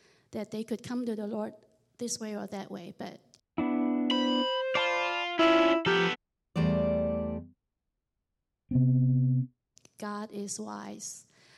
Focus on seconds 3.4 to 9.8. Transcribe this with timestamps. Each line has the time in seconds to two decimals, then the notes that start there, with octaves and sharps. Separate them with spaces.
3.58 B3 D4 E4
4.11 C5 B5
4.75 F4 D5 A5 B5
5.39 C#4 D4 E4 F4
5.86 F3 B3 G4 A4 A#5 F6
6.56 E2 G3 A3 C5 D5
8.71 C3 B3 C4